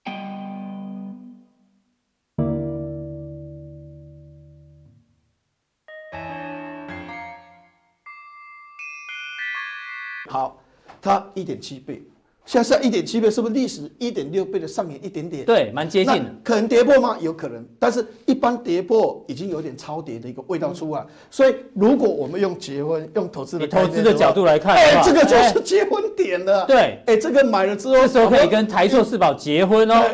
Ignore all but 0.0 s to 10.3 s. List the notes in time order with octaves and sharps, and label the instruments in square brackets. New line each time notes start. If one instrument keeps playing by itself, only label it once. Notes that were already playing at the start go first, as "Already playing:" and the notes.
[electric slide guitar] G3 B3 D#5 G5
[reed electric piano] D#2 D3 A#3 E4 D5
[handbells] D#5
[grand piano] E2 E4 [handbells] C#5 G#5 A5
[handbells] D4 C#5 A5
[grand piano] F2 G#6 C7
[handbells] F5 C7 C#7 [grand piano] A#5 D6
[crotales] D6 C7
C#7 D#7 E7
F#6 C7 D7 G7
G6 A6 B6
C#6 D6 G#6 A#6
C7 D#7